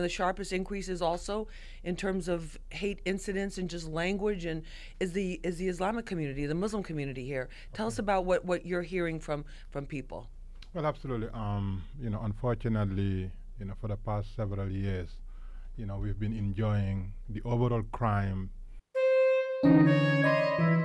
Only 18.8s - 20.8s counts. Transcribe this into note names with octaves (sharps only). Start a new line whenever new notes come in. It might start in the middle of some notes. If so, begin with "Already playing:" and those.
C5
D3 E3 C#4 D#4
C#5
D5 D#5 B5 C6
E3 E4